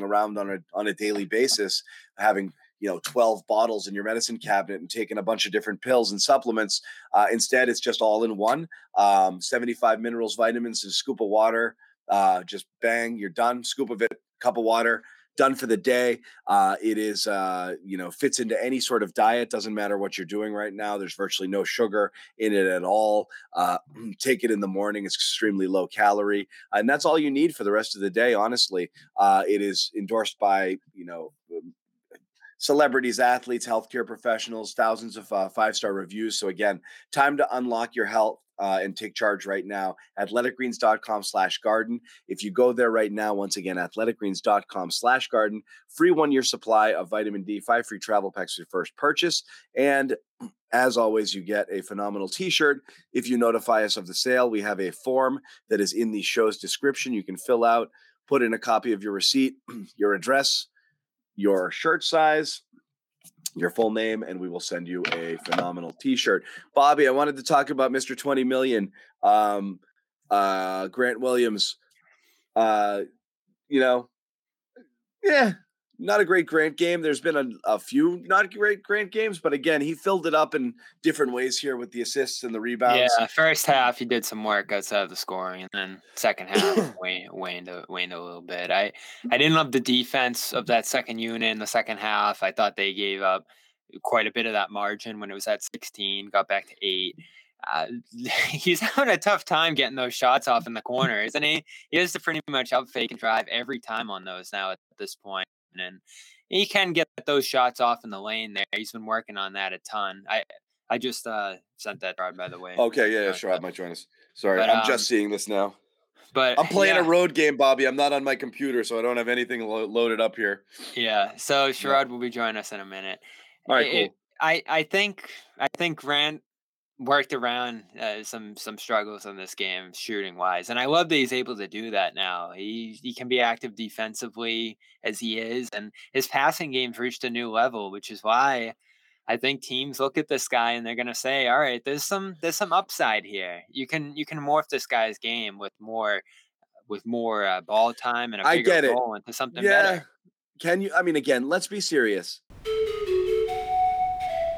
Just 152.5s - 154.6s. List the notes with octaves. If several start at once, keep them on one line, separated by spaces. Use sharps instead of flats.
A4
G#4
F#4
A4
F#5
F#5
E5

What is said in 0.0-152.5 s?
around on a on a daily basis, having you know 12 bottles in your medicine cabinet and taking a bunch of different pills and supplements. Uh, instead, it's just all in one. Um, 75 minerals, vitamins, and a scoop of water. Uh, just bang, you're done. Scoop of it, cup of water done for the day. Uh, it is, uh, you know, fits into any sort of diet. Doesn't matter what you're doing right now. There's virtually no sugar in it at all. Uh, take it in the morning. It's extremely low calorie, and that's all you need for the rest of the day. Honestly, uh, it is endorsed by you know um, celebrities, athletes, healthcare professionals, thousands of uh, five star reviews. So again, time to unlock your health uh, and take charge right now. Athleticgreens.com slash garden. If you go there right now, once again, athleticgreens.com slash garden, free one year supply of vitamin D, five free travel packs for your first purchase. And as always, you get a phenomenal t shirt. If you notify us of the sale, we have a form that is in the show's description. You can fill out, put in a copy of your receipt, your address, your shirt size, your full name and we will send you a phenomenal t-shirt. Bobby i wanted to talk about mr 20 million um uh grant williams. Uh you know yeah not a great Grant game. There's been a, a few not great Grant games, but again, he filled it up in different ways here with the assists and the rebounds. Yeah, first half he did some work outside of the scoring, and then second half waned, waned, waned a little bit. I I didn't love the defense of that second unit in the second half. I thought they gave up quite a bit of that margin when it was at 16, got back to eight. Uh, he's having a tough time getting those shots off in the corner, isn't he? He has to pretty much up fake and drive every time on those now at this point and he can get those shots off in the lane there. He's been working on that a ton. I I just uh, sent that card by the way. Okay, yeah, yeah, Sherrod might join us. Sorry, but, I'm um, just seeing this now. But I'm playing yeah. a road game, Bobby. I'm not on my computer, so I don't have anything lo- loaded up here. Yeah, so Sherrod yeah. will be joining us in a minute. All right, cool. It, I I think I think Grant worked around uh, some some struggles in this game shooting wise, and I love that he's able to do that now. He he can be active defensively as he is, and his passing game's reached a new level, which is why I think teams look at this guy and they're going to say, "All right, there's some there's some upside here. You can you can morph this guy's game with more with more uh, ball time and a bigger I get role into something yeah. better." Can you? I mean, again, let's be serious.